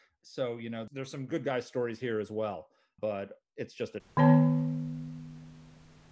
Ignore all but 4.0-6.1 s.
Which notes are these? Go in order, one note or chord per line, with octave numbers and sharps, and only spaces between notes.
D#3 B3 C#5 A5